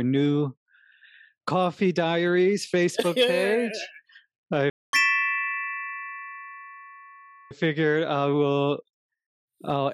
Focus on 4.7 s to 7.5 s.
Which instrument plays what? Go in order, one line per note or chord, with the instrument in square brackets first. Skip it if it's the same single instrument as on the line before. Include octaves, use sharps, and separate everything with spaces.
[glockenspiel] C#6 A6 B6 D7 E7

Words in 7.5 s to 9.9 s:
figured I will I'll